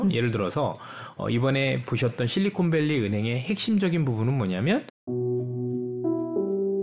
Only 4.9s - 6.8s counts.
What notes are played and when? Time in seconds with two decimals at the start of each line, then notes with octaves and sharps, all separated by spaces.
5.07 B2
5.40 B2
5.72 B2
6.04 E4
6.36 G3